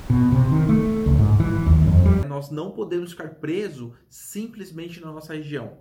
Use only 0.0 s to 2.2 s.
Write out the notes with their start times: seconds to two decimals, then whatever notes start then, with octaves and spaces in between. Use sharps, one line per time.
0.10 B2
0.32 C3
0.52 D#3
0.69 A3
1.06 C#2
1.18 G#2
1.40 E3
1.66 D#2
1.87 F2
2.05 G3